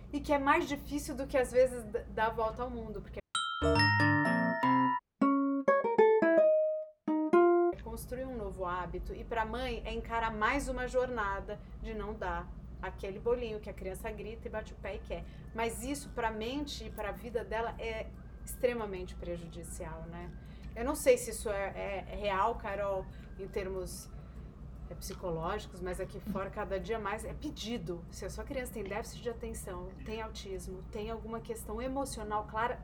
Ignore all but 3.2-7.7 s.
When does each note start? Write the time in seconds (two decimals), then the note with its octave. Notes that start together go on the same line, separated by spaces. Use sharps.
3.35 E6 F6 G7
3.62 D#2 D3 A#4 E5
3.75 G#2 A#5 A#6
4.00 D3 A6
4.25 F2 A#2 E5
4.63 C3 B5
5.21 C#4
5.68 C#5
5.84 A#4
5.98 A4
6.22 E4
6.37 D#5
7.08 D#4
7.33 F4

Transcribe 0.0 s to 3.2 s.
E que é mais difícil do que às vezes dar a volta ao mundo, porque